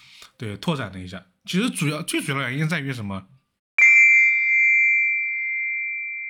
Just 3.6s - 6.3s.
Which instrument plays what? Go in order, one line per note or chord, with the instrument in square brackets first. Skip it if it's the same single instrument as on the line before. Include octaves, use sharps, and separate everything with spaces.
[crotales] C7 D7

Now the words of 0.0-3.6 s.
对，拓展了一下。其实主要最主要的原因在于什么？